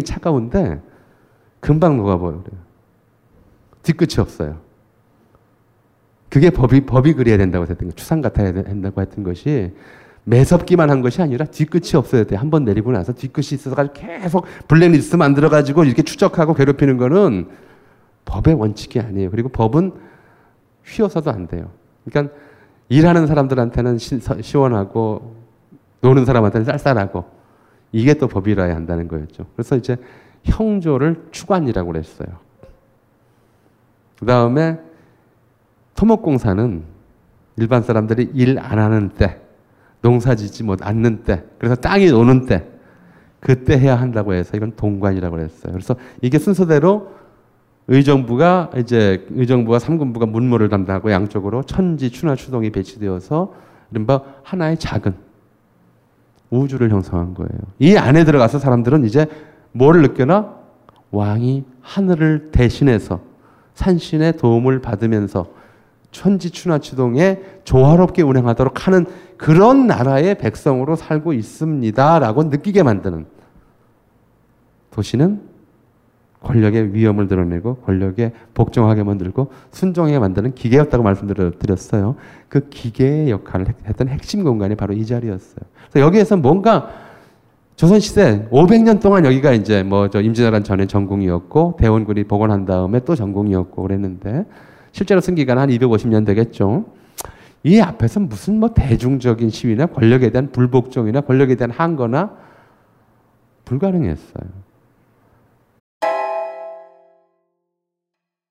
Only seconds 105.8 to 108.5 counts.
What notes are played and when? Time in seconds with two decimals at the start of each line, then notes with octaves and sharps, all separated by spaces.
106.02 F3 G4 E5 G#5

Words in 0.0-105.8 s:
차가운데 금방 녹아버려요. 뒤끝이 없어요. 그게 법이, 법이 그래야 된다고 했던 거 추상 같아야 된다고 했던 것이 매섭기만 한 것이 아니라 뒤끝이 없어야 돼. 한번 내리고 나서 뒤끝이 있어서 계속 블랙리스트 만들어가지고 이렇게 추적하고 괴롭히는 거는 법의 원칙이 아니에요. 그리고 법은 휘어서도 안 돼요. 그러니까 일하는 사람들한테는 시, 원하고 노는 사람한테는 쌀쌀하고 이게 또 법이라야 한다는 거였죠. 그래서 이제 형조를 추관이라고 그랬어요. 그 다음에 토목공사는 일반 사람들이 일안 하는 때, 농사 짓지 못 않는 때, 그래서 땅이 노는 때, 그때 해야 한다고 해서 이건 동관이라고 했어요. 그래서 이게 순서대로 의정부가 이제 의정부와 삼군부가 문무를 담당하고 양쪽으로 천지 추나 추동이 배치되어서 이른바 하나의 작은 우주를 형성한 거예요. 이 안에 들어가서 사람들은 이제 뭘 느껴나? 왕이 하늘을 대신해서 산신의 도움을 받으면서 천지 추나 추동에 조화롭게 운행하도록 하는 그런 나라의 백성으로 살고 있습니다라고 느끼게 만드는 도시는 권력의 위험을 드러내고 권력에 복종하게 만들고 순종하게 만드는 기계였다고 말씀드렸어요. 그 기계의 역할을 했던 핵심 공간이 바로 이 자리였어요. 그래서 여기에서 뭔가 조선 시대 500년 동안 여기가 이제 뭐저 임진왜란 전에 전궁이었고 대원군이 복원한 다음에 또 전궁이었고 그랬는데 실제로 쓴 기간 한 250년 되겠죠. 이 앞에서 무슨 뭐 대중적인 시위나 권력에 대한 불복종이나 권력에 대한 항거나 불가능했어요.